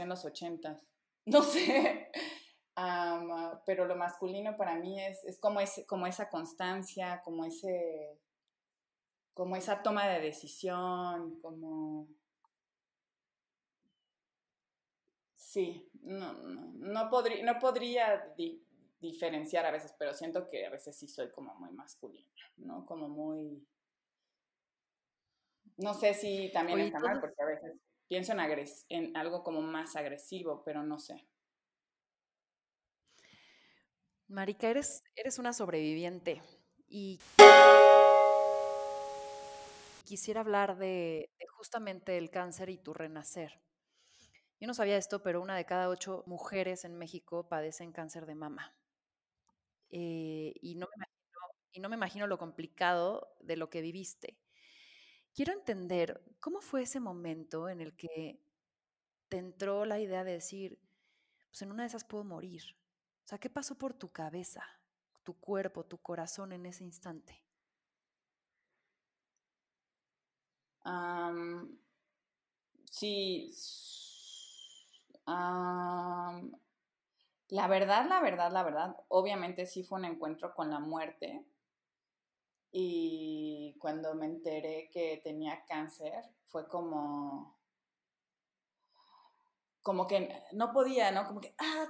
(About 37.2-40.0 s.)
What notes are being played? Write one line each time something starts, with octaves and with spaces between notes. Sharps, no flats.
G#4 C#5 D#5 F#5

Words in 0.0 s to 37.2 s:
en los ochentas, no sé, pero lo masculino para mí es, es como, ese, como esa constancia, como, ese, como esa toma de decisión, como... Sí, no, no, podría, no podría diferenciar a veces, pero siento que a veces sí soy como muy masculina, ¿no? Como muy... No sé si también está mal, porque a veces pienso en, en algo como más agresivo, pero no sé. Marica, eres, eres una sobreviviente y